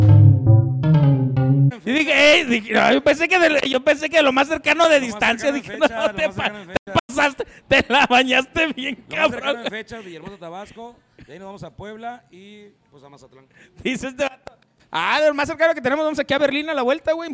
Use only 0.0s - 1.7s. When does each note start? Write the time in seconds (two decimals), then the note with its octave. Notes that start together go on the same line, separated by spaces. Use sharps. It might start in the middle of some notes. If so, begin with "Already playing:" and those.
Already playing: G#2
0.09 D3
0.22 C#3
0.34 C3
0.46 A2
0.83 D#3
0.94 D3
1.03 C#3
1.14 C3
1.23 B2
1.37 C3
1.49 C#3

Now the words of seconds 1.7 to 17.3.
Y dije, ey, dije, no, yo, pensé que de, yo pensé que de lo más cercano de Lo distancia. cercano Dije, fecha, no, te, pa- fecha. pasaste, te la bañaste bien, Lo más cercano cabrón. en fechas, Villahermosa, Tabasco, de ahí nos vamos a Puebla y pues a Mazatlán. Dice este vato. Ah, de lo más cercano que tenemos, vamos aquí a Berlín a la vuelta, güey,